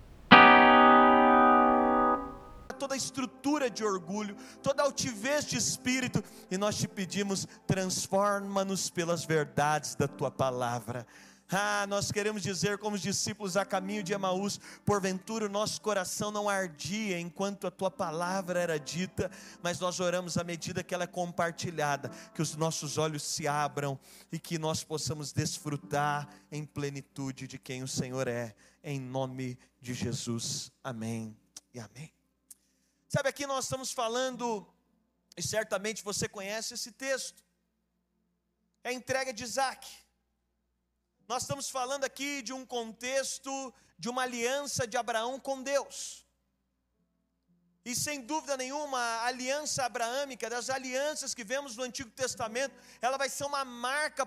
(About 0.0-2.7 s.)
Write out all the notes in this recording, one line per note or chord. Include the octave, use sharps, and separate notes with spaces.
B3 C#4 D#4 G4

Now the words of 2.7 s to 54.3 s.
a toda a estrutura de orgulho, toda a altivez de espírito, e nós te pedimos, transforma-nos pelas verdades da tua palavra. Ah, nós queremos dizer, como os discípulos a caminho de Emaús, porventura o nosso coração não ardia enquanto a tua palavra era dita, mas nós oramos à medida que ela é compartilhada, que os nossos olhos se abram e que nós possamos desfrutar em plenitude de quem o Senhor é, em nome de Jesus. Amém e amém. Sabe, aqui nós estamos falando, e certamente você conhece esse texto, é a entrega de Isaac. Nós estamos falando aqui de um contexto de uma aliança de Abraão com Deus. E sem dúvida nenhuma, a aliança abraâmica, das alianças que vemos no Antigo Testamento, ela vai ser uma marca